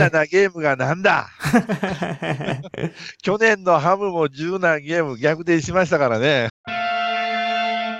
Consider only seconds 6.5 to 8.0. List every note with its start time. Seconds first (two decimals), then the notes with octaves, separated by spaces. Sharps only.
6.68 A3 F5